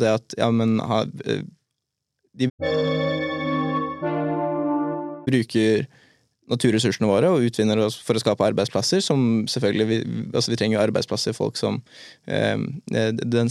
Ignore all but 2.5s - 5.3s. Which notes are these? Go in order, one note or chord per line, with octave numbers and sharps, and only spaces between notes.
E2 D#3 C4 C#5 C#6 A6
D#3 D4 F4